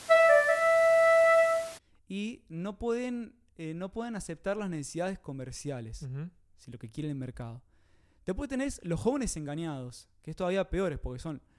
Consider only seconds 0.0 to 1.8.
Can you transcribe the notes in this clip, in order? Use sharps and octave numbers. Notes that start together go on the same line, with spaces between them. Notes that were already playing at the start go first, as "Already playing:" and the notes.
E5
D5
E5